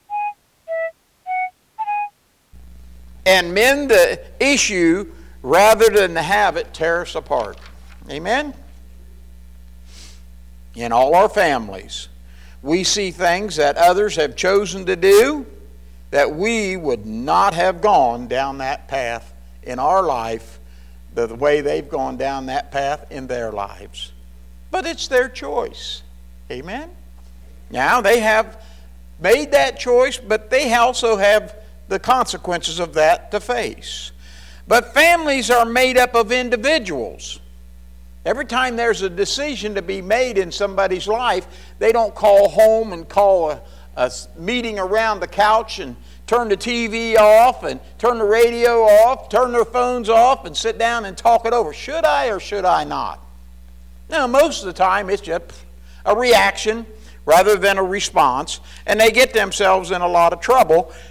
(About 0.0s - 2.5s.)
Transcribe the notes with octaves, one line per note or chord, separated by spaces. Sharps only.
G#5
E5
F#5
A5
G#5